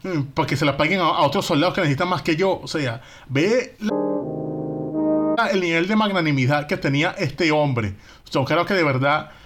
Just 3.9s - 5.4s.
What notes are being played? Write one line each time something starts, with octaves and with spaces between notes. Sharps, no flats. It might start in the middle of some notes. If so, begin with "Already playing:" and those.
Already playing: D#3 G3 D4 G#4 C5
D2 C3 D#3
D#2 D#3 G#3 D#4